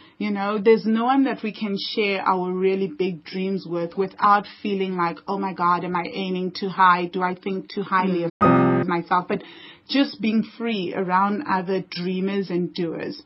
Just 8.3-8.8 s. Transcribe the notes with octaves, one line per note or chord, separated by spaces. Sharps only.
C2 C3 F3 D#6